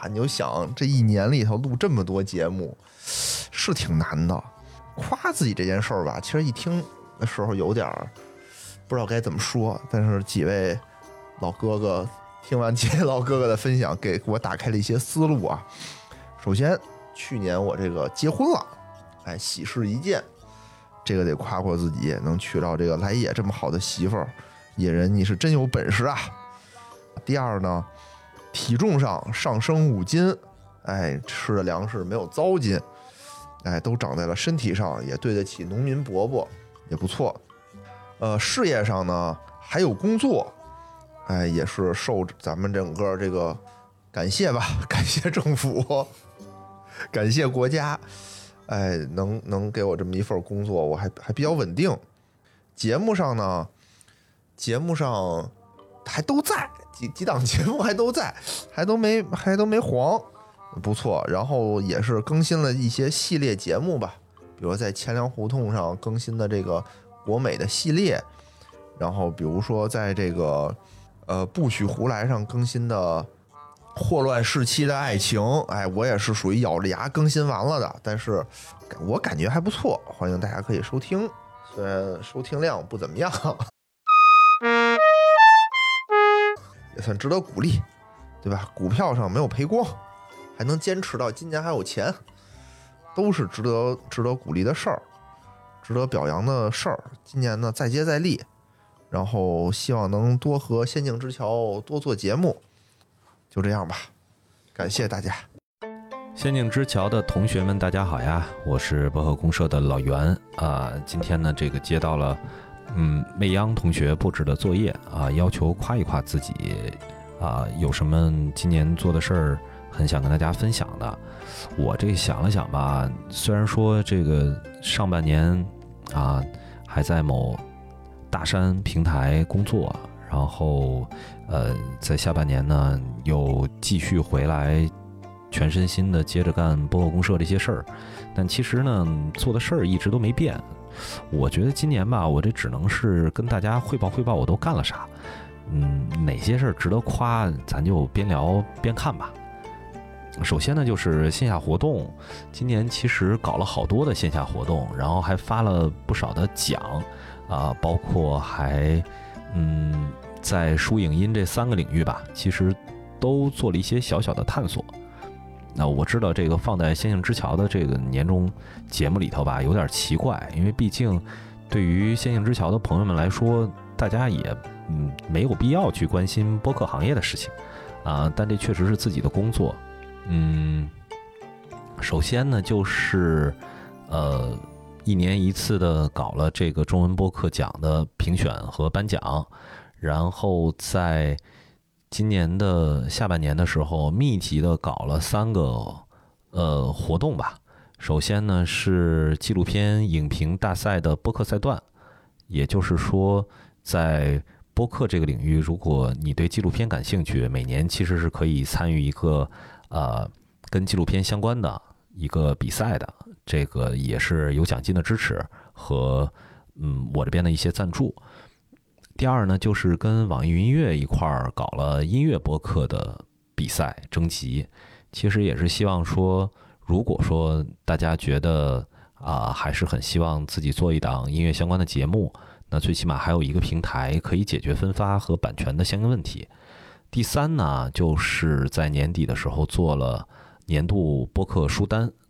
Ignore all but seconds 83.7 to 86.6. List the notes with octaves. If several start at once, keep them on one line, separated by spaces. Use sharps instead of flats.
D#6
A#3
D#5
A5
C6
G#4